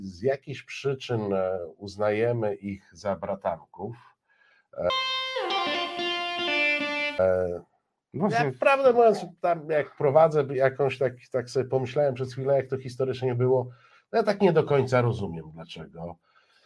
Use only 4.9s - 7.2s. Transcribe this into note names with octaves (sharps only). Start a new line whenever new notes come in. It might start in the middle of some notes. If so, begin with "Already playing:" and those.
Already playing: C5
F4
G4
F4
D4
F4
F4
F4
D4
D4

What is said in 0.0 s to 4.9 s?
Z jakichś przyczyn e, uznajemy ich za bratanków.